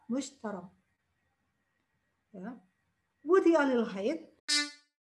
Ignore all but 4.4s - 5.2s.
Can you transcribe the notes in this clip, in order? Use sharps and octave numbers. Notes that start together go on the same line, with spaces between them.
D4